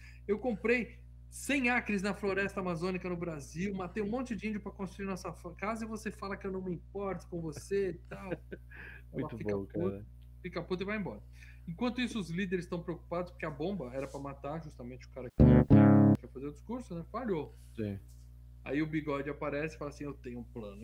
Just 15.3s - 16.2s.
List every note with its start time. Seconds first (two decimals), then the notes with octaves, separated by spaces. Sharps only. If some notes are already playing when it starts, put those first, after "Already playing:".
15.40 D2 B2
15.70 G#2 C#3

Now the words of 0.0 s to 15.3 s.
Eu comprei 100 acres na floresta amazônica no Brasil, matei um monte de índio para construir nossa casa e você fala que eu não me importo com você e tal. Muito fica bom, puta, cara. Fica puta e vai embora. Enquanto isso, os líderes estão preocupados porque a bomba era para matar justamente o cara